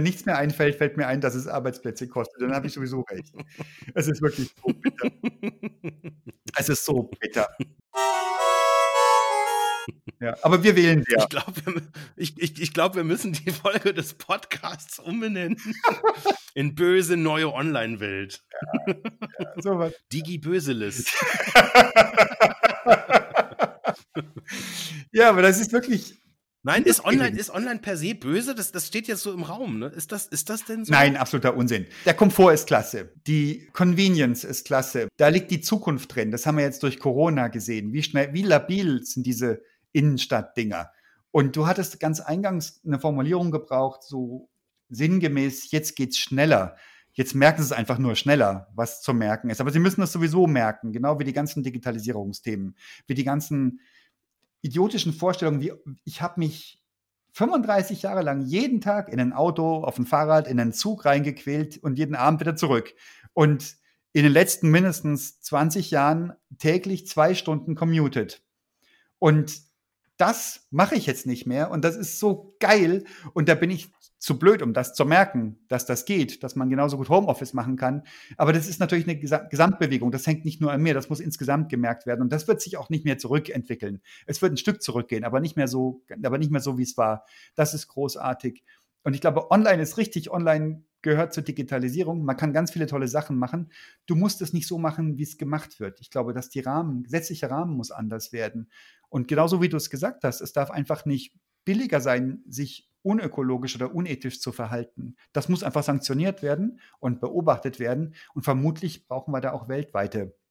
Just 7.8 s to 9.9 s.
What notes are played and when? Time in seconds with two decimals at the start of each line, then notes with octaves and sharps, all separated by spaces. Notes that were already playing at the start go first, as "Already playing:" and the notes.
7.96 G4 E5 A#5
8.13 F#4
8.39 B4 C#5 E5
8.94 A4 B4 C#5
9.30 G#4
9.45 A#4 G#5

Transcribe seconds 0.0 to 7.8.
nichts mehr einfällt, fällt mir ein, dass es Arbeitsplätze kostet. Dann habe ich sowieso recht. Es ist wirklich so bitter. es ist so bitter.